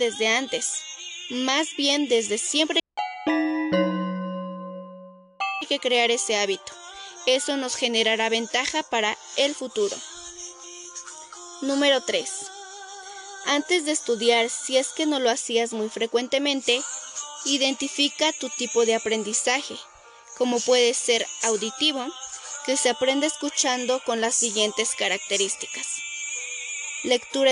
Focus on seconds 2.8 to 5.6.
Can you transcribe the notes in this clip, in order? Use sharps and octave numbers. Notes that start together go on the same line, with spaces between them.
F#5 G#5
D#4 E5 B5 B6
F#3 C#5 C6
G5 D6 E7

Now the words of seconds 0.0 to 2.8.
desde antes. Más bien desde siempre